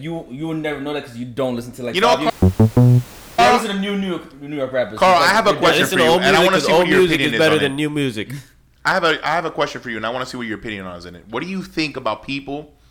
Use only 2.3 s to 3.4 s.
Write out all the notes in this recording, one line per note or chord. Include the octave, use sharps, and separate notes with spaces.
F#2
A2
B2